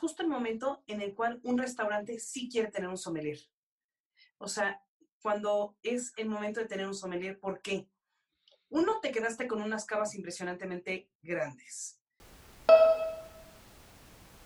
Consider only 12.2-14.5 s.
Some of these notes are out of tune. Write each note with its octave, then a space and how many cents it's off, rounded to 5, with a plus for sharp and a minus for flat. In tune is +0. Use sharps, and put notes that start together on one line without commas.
E5 -35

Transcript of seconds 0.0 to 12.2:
justo el momento en el cual un restaurante sí quiere tener un sommelier. O sea, cuando es el momento de tener un sommelier, ¿por qué? Uno, te quedaste con unas cavas impresionantemente grandes,